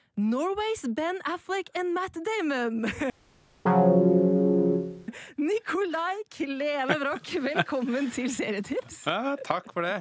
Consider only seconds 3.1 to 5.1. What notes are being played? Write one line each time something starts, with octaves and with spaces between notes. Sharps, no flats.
C#3 F3 F#3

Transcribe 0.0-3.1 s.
Norways Ben Affleck and Matt Damon.